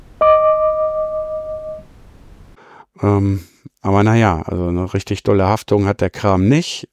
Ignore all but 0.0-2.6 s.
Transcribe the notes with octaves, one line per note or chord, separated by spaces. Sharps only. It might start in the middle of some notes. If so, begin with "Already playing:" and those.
D#5 D6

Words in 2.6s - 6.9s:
Ähm, aber naja, also eine richtig dolle Haftung hat der Kram nicht.